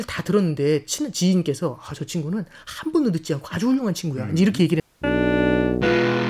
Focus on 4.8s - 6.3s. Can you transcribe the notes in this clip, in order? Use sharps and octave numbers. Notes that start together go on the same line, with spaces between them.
B1 D4
B2 G#3 F4 B4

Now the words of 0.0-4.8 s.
다 들었는데 친 지인께서 아저 친구는 한 번도 늦지 않고 아주 훌륭한 친구야. 음. 이렇게 얘기를